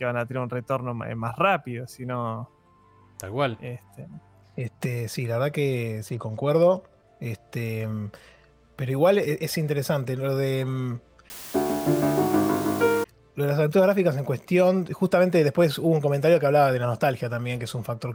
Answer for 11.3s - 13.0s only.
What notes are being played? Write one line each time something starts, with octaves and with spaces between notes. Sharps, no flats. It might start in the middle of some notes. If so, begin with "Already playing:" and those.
D2 F#4
D2
D3 F4
D2
G#2 F#4
G#1
G#1
G#1
A#4